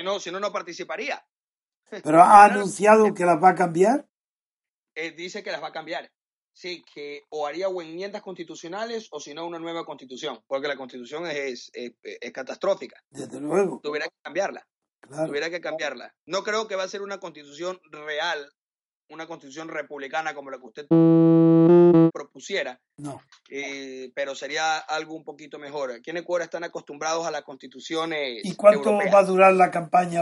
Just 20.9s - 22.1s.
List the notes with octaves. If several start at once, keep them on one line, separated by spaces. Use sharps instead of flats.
E3
F3
E3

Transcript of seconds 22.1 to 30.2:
propusiera. No. Eh, pero sería algo un poquito mejor. Aquí en Ecuador están acostumbrados a las constituciones. ¿Y cuánto va a durar la campaña,